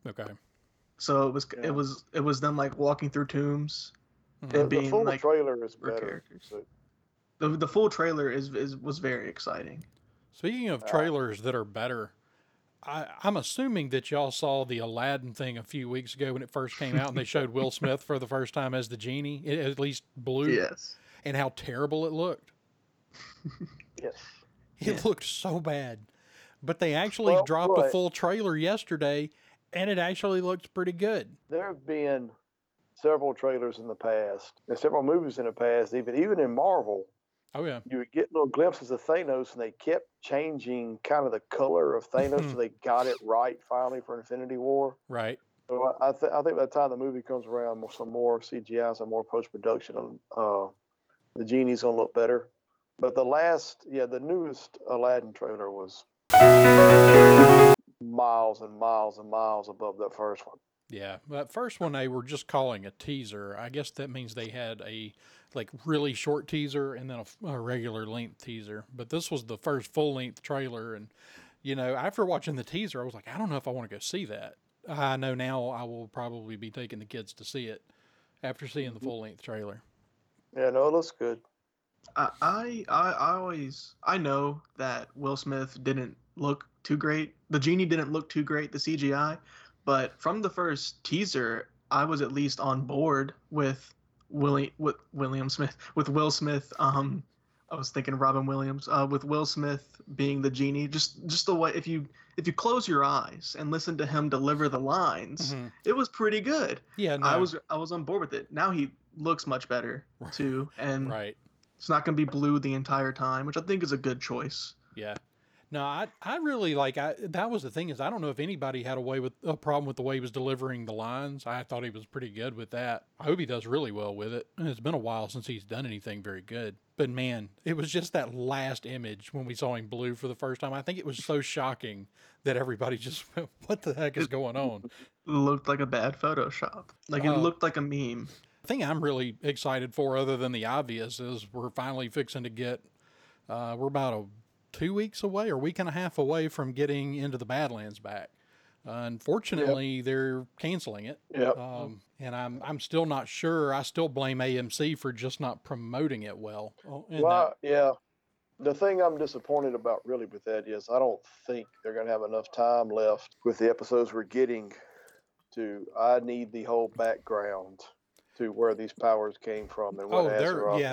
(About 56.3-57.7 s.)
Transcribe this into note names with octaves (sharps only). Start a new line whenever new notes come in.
F#5
B2 E5
B3
C#5
B2 B4
B4
B3 G#4
C#3 G#4
F#4
G#4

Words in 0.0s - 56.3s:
Okay. So it was, Yeah. it was, it was them like walking through tombs. Mhm. The, the being, full like, trailer is better. characters. but- The, the full trailer is, is was very exciting. Speaking of trailers that are better, I, I'm assuming that y'all saw the Aladdin thing a few weeks ago when it first came out, and they showed Will Smith for the first time as the genie, at least blue, Yes. and how terrible it looked. yes. It Yeah. looked so bad. But they actually Well, dropped a full trailer yesterday, and it actually looks pretty good. there have been several trailers in the past and several movies in the past even even in marvel Oh yeah, you would get little glimpses of thanos and they kept changing kind of the color of thanos so they got it right finally for infinity war. Right. so i, I, th- I think by the time the movie comes around some more cgi some more post-production uh, the genie's gonna look better. But the last yeah the newest aladdin trailer was